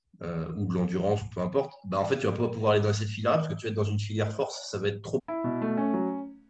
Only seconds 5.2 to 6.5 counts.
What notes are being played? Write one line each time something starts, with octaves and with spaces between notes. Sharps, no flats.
E4
B2
A3
C#4
F#3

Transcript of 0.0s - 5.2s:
euh, ou de l'endurance, peu importe, bah, en fait, tu vas pas pouvoir aller dans cette filière parce que tu vas être dans une filière force, ça va être trop